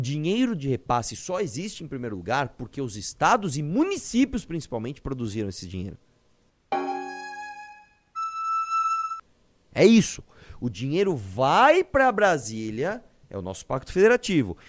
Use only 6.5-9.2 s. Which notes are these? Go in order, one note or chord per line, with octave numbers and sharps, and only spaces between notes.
F#3 C#4 G5 G#5
E6